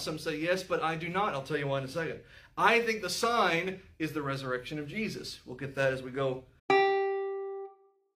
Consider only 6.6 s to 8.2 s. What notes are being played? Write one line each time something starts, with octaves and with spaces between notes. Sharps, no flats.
G4